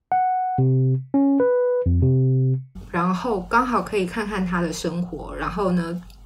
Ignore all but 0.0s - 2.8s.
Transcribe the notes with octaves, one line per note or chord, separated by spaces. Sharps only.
F#5
C3
C#4
B4
F2
C3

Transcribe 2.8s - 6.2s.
然后刚好可以看看他的生活，然后呢，